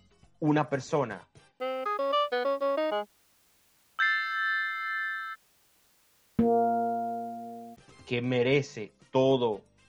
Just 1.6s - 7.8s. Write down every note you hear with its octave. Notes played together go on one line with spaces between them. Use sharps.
C4
G#4
C#4
D5
B3
C#4
C#4
D#4
G#3
E6 G6 A6 C7
A#3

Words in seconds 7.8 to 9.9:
que merece todo